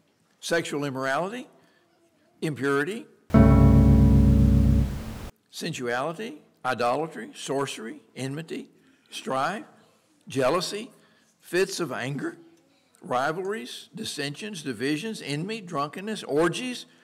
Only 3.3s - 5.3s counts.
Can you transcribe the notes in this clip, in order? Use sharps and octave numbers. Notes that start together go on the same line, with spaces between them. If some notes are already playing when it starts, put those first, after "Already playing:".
C2 G2 C#3 A3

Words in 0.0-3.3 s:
sexual immorality, impurity,